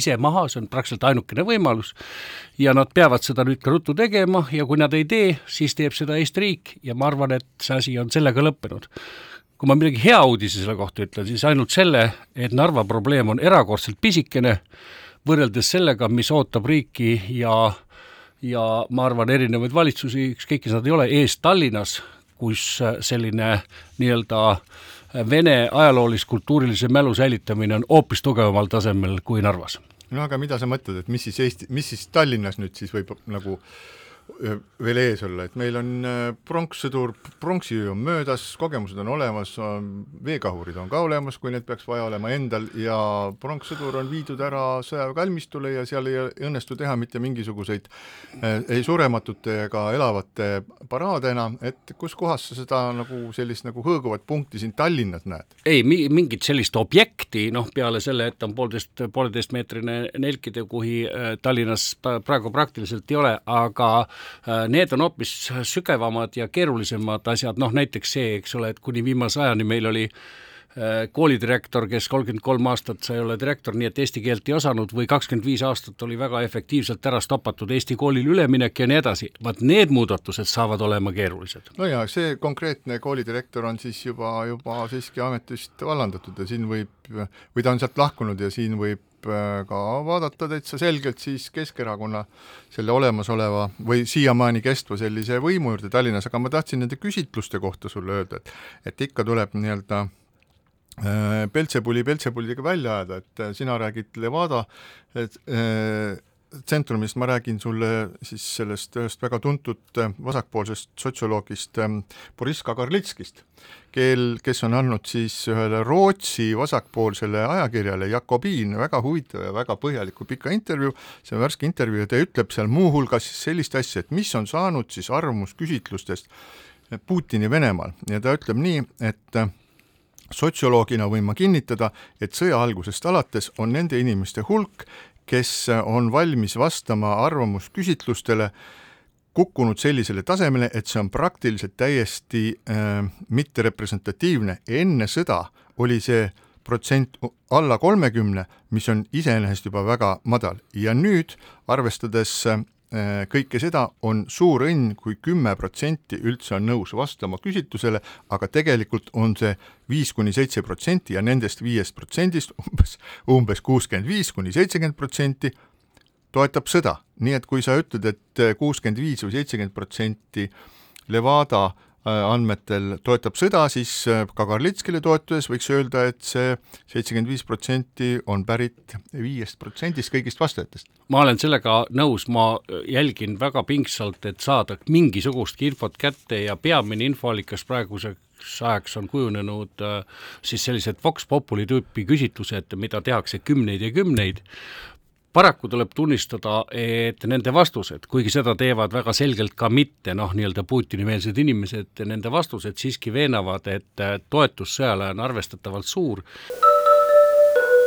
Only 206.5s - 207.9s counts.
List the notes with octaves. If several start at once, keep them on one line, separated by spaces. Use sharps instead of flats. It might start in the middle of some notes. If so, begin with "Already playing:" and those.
Already playing: B4
D5 E6
D5 E6
D5
D5
B4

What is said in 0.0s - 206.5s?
ise maha, see on praktiliselt ainukene võimalus, ja nad peavad seda nüüd ka ruttu tegema ja kui nad ei tee, siis teeb seda Eesti riik ja ma arvan, et see asi on sellega lõppenud. Kui ma midagi hea uudise selle kohta ütlen, siis ainult selle, et Narva probleem on erakordselt pisikene võrreldes sellega, mis ootab riiki ja ja ma arvan, erinevaid valitsusi, ükskõik kes nad ei ole, ees Tallinnas, kus selline nii-öelda vene ajaloolis-kultuurilise mälu säilitamine on hoopis tugevamal tasemel kui Narvas. no aga mida sa mõtled, et mis siis Eesti, mis siis Tallinnas nüüd siis võib nagu veel ees olla, et meil on pronkssõdur, pronksiöö on möödas, kogemused on olemas, veekahurid on ka olemas, kui need peaks vaja olema endal, ja pronkssõdur on viidud ära sõjaväekalmistule ja seal ei õnnestu teha mitte mingisuguseid ei surematute ega elavate paraade enam, et kus kohas sa seda nagu sellist nagu hõõguvat punkti siin Tallinnas näed? ei, mingit sellist objekti, noh, peale selle, et on poolteist, pooleteistmeetrine nelkide kuhi Tallinnas praegu praktiliselt ei ole, aga Äh, need on hoopis sügavamad ja keerulisemad asjad, noh näiteks see, eks ole, et kuni viimase ajani meil oli äh, koolidirektor, kes kolmkümmend kolm aastat sai olla direktor, nii et eesti keelt ei osanud, või kakskümmend viis aastat oli väga efektiivselt ära stopatud Eesti koolil üleminek ja nii edasi, vaat need muudatused saavad olema keerulised. no ja see konkreetne koolidirektor on siis juba, juba siiski ametist vallandatud ja siin võib, või ta on sealt lahkunud ja siin võib Äh, ka vaadata täitsa selgelt siis Keskerakonna selle olemasoleva või siiamaani kestva sellise võimu juurde Tallinnas, aga ma tahtsin nende küsitluste kohta sulle öelda, et et ikka tuleb nii-öelda äh, Peltsepuli Peltsepulidega välja ajada, et äh, sina räägid Levada et, äh, tsentrumist ma räägin sulle siis sellest ühest väga tuntud äh, vasakpoolsest sotsioloogist ähm, Boriss Kagarlitskist, kel, kes on andnud siis ühele Rootsi vasakpoolsele ajakirjale Jakobiin väga huvitava ja väga põhjaliku pika intervjuu, see on värske intervjuu ja ta ütleb seal muuhulgas sellist asja, et mis on saanud siis arvamusküsitlustest Putini Venemaal. Ja ta ütleb nii, et äh, sotsioloogina võin ma kinnitada, et sõja algusest alates on nende inimeste hulk, kes on valmis vastama arvamusküsitlustele, kukkunud sellisele tasemele, et see on praktiliselt täiesti äh, mitterepresentatiivne. enne sõda oli see protsent alla kolmekümne, mis on iseenesest juba väga madal ja nüüd, arvestades äh, kõike seda on suur õnn kui, kui kümme protsenti üldse on nõus vastama küsitlusele, aga tegelikult on see viis kuni seitse protsenti ja nendest viiest protsendist umbes, umbes kuuskümmend viis kuni seitsekümmend protsenti toetab sõda. nii et kui sa ütled, et kuuskümmend viis või seitsekümmend protsenti Levada Äh, andmetel toetab sõda, siis äh, ka Karlitskile toetudes võiks öelda, et see seitsekümmend viis protsenti on pärit viiest protsendist kõigist vastajatest. ma olen sellega nõus, ma jälgin väga pingsalt, et saada mingisugustki infot kätte ja peamine infoallikas praeguseks ajaks on kujunenud äh, siis sellised Vox Populi tüüpi küsitlused, mida tehakse kümneid ja kümneid, paraku tuleb tunnistada, et nende vastused, kuigi seda teevad väga selgelt ka mitte noh, nii-öelda Putini-meelsed inimesed, nende vastused siiski veenavad, et toetus sõjale on arvestatavalt suur,